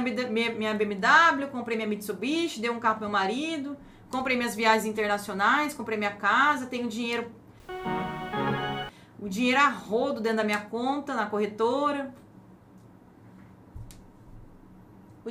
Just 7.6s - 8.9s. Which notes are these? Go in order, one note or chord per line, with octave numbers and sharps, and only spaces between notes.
F#4
D#3 F#3 A#3
C#3 G#3 G#4 A#4
G#4
F#5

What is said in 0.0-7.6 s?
minha, BMW, comprei minha Mitsubishi, dei um carro pro meu marido, comprei minhas viagens internacionais, comprei minha casa, tenho dinheiro